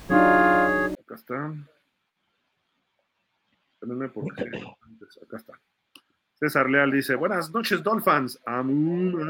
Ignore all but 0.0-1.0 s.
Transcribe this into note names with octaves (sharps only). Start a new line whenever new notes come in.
F#3 D4 D#4 F4 G#4 C#5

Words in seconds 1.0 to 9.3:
acá está. Espérenme porque antes, acá está. César Leal dice, buenas noches, Dolphins.